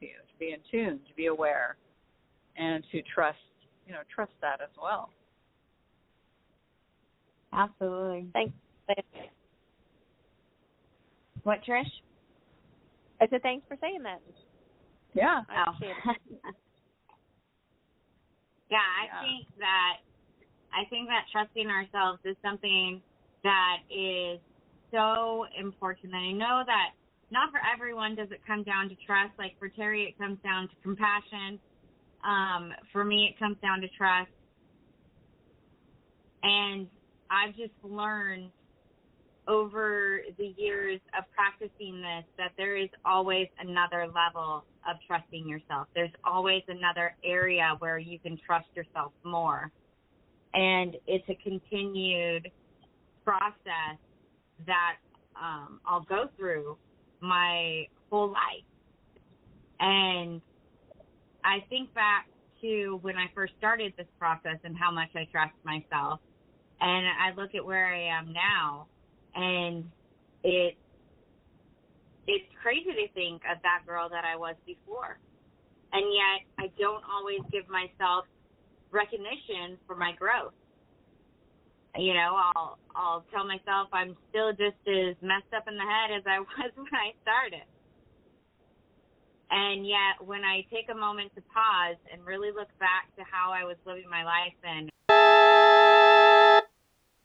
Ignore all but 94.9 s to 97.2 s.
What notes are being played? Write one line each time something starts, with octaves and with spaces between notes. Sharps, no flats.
G#4 E5 A5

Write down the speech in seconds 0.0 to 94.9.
you to be in tune to be aware and to trust you know trust that as well Absolutely. Thanks. Thanks. What, Trish? I said thanks for saying that. yeah I Oh. yeah, I Yeah. think that I think that trusting ourselves is something that is so important. And I know that not for everyone does it come down to trust. Like for Terry, it comes down to compassion. Um, for me, it comes down to trust. And I've just learned over the years of practicing this that there is always another level of trusting yourself. There's always another area where you can trust yourself more. And it's a continued process that um, I'll go through my whole life. And I think back to when I first started this process and how much I trust myself. And I look at where I am now and it it's crazy to think of that girl that I was before. And yet I don't always give myself recognition for my growth. You know, I'll I'll tell myself I'm still just as messed up in the head as I was when I started. And yet when I take a moment to pause and really look back to how I was living my life then